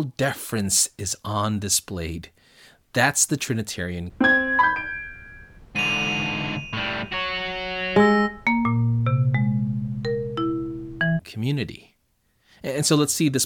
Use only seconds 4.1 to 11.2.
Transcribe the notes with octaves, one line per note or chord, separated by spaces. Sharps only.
C4 G#6
B5 G6
D7
G#2 D3 D#7 F7
A2 G3
F#4 C#5
G#3 E6 A#6
A#3
A#2
C3
G#3
A#4
E4
E3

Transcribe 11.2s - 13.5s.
community. And so let's see this